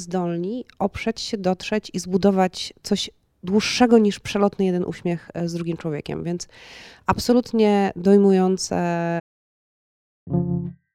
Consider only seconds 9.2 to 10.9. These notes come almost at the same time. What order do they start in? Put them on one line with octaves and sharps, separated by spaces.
F2 C#3 F3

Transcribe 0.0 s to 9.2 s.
zdolni oprzeć się, dotrzeć i zbudować coś dłuższego niż przelotny jeden uśmiech e, z drugim człowiekiem. Więc absolutnie dojmujące,